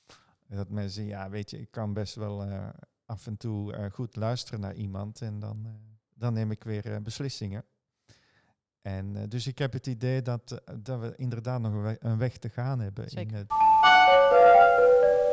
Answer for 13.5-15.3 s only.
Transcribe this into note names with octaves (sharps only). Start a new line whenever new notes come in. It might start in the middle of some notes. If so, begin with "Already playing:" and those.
Already playing: A5 D6
A5
F#5 D6
C#5
B4 F5
G5
B4
D5